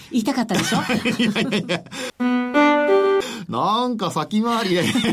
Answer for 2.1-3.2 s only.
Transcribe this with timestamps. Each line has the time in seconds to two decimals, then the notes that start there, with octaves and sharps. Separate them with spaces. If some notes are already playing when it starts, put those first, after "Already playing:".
2.20 B3
2.55 D4
2.88 G4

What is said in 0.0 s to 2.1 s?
言いたかったでしょ？いやいやいや。